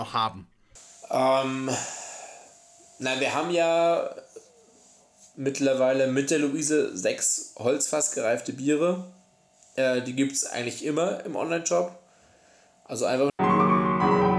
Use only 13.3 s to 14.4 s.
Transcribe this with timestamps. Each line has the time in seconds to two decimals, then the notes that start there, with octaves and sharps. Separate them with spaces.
13.39 D#2 C#3 F#3 C6
13.49 C#6
13.60 D6
13.70 C#6
13.85 C6
14.00 E2 C#3 F#3 B5
14.11 B5
14.21 G5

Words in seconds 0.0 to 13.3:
auch haben? Ähm, na, wir haben ja mittlerweile mit der Luise sechs holzfassgereifte Biere. Äh, die gibt es eigentlich immer im Online-Shop. Also einfach